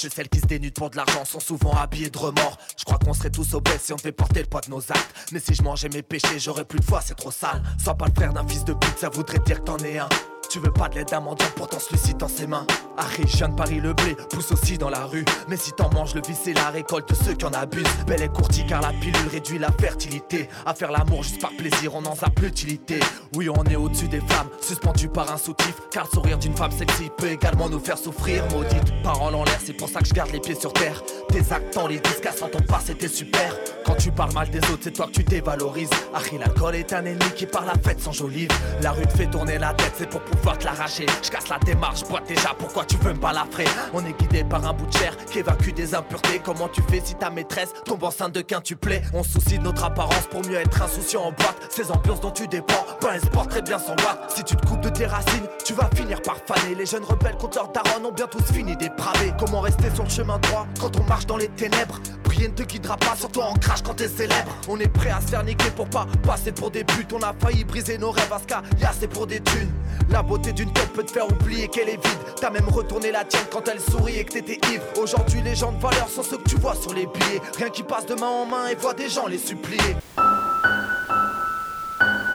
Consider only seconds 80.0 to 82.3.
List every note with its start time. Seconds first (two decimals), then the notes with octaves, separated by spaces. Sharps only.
80.18 E6
80.64 F#6
81.10 E6
82.00 F#6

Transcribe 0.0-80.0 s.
Et celles qui se dénudent pour de l'argent sont souvent habillées de remords. Je crois qu'on serait tous obèses si on devait porter le poids de nos actes. Mais si je mangeais mes péchés j'aurais plus de foi c'est trop sale. Sois pas le frère d'un fils de pute ça voudrait dire que t'en es un tu veux pas de l'aide d'un mendiant, pourtant celui-ci dans ses mains. Harry, je viens de Paris, le blé pousse aussi dans la rue. Mais si t'en manges, le vice c'est la récolte ceux qui en abusent. Belle et courtie car la pilule réduit la fertilité. À faire l'amour juste par plaisir, on n'en a plus d'utilité. Oui, on est au-dessus des femmes, suspendu par un soutif. Car le sourire d'une femme sexy peut également nous faire souffrir. Maudite, parole en l'air, c'est pour ça que je garde les pieds sur terre. Tes actes en les disques sans ton passé, t'es super. Quand tu parles mal des autres, c'est toi que tu dévalorises. Harry, l'alcool est un ennemi qui par la fête sans jolive. La rue te fait tourner la tête, c'est pour pouvoir te l'arracher. Je casse la démarche, bois déjà, pourquoi tu veux me balafrer? On est guidé par un bout de chair qui évacue des impuretés. Comment tu fais si ta maîtresse tombe enceinte de quintuplet On se soucie de notre apparence pour mieux être insouciant en boîte. Ces ambiances dont tu dépends, ben elles se portent très bien sans boîte. Si tu te coupes de tes racines, tu vas finir par faner. Les jeunes rebelles contre leur daron ont bien tous fini dépravés. Comment rester sur le chemin droit quand on marche dans les ténèbres Rien ne te guidera pas, surtout en crash quand t'es célèbre. On est prêt à se faire niquer pour pas passer pour des buts. On a failli briser nos rêves à ce cas, y'a c'est pour des thunes. La beauté d'une tête peut te faire oublier qu'elle est vide. T'as même retourné la tienne quand elle sourit et que t'étais ivre. Aujourd'hui, les gens de valeur sont ceux que tu vois sur les billets. Rien qui passe de main en main et voit des gens les supplier.